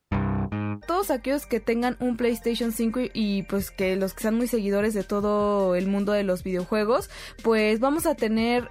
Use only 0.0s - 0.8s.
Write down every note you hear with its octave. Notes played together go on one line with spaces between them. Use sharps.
C2 G2
G#2